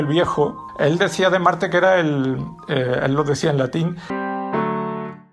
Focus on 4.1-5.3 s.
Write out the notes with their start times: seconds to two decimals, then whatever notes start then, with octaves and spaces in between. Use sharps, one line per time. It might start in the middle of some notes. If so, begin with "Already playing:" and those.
Already playing: G3 C4 G4
4.53 D3 F#3 A3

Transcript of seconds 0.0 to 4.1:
el Viejo, él decía de Marte que era el, eh, él lo decía en latín,